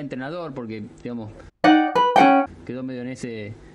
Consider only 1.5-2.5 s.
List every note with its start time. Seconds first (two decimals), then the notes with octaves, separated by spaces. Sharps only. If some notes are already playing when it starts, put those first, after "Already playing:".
1.64 D#4 D5 F#5 G5
1.95 B4
2.16 C#4 A4 F#5 G5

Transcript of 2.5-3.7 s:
quedó medio en ese